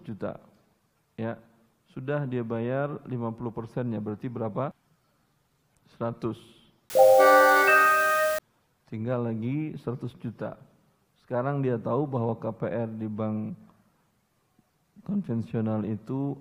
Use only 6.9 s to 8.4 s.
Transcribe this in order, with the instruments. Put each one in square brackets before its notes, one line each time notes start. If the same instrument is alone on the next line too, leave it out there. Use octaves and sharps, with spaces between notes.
[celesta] C5 D#5 G5
[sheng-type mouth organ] D4 G4 F#5
[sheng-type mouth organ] D#5 [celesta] D#6 G6 E7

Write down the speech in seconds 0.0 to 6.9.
juta. Ya. Sudah dia bayar 50 persennya, berarti berapa? 100.